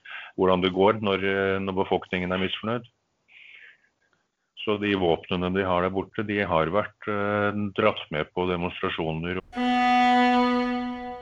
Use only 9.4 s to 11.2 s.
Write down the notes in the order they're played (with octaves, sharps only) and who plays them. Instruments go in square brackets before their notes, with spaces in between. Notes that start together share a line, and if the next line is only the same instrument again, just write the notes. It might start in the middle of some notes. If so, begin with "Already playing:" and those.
[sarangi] B3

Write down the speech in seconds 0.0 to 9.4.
hvordan det går når, når, befolkningen er misfornøyd. Så de våpnene de har der borte, de har vært eh, dratt med på demonstrasjoner